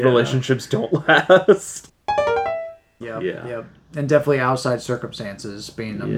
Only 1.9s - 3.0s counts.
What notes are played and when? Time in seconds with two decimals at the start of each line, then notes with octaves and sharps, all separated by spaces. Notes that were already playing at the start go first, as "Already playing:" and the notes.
2.08 G#5
2.18 D5
2.27 A#4
2.36 G5
2.46 E5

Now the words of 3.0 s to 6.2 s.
Yep. Yeah. Yep. And definitely outside circumstances being a Yeah.